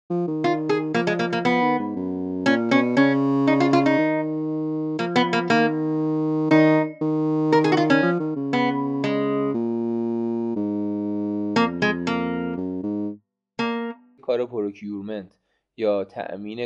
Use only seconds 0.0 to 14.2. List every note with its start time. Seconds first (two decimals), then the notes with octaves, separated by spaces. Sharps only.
0.10 F3
0.27 D#3
0.44 F4
0.69 G#4
0.94 F3 A#3
1.07 G#3
1.19 A#3
1.33 A#3
1.45 F3 B3
1.62 D#3
1.79 G#2
1.96 F#2
2.46 A#2 C#4
2.71 B2 C#4
2.97 C#3 C#4
3.47 D#4
3.60 F4
3.73 F4
3.86 D#4
3.98 D#3
4.99 F3 A#3
5.16 B3
5.33 A#3
5.49 D#3 A#3
6.50 D#3 D#4
7.01 D#3
7.52 A#4
7.64 G#4
7.72 F#4
7.77 F4
7.90 C#4
8.02 F3
8.19 D#3
8.36 C#3
8.53 B3
9.04 G#3
9.54 A#2
10.56 G#2
11.56 F2 A#3
11.82 G#3
12.07 A#3
12.57 F#2
12.83 G#2
13.59 A#3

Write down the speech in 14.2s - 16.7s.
کار procurement یا تأمین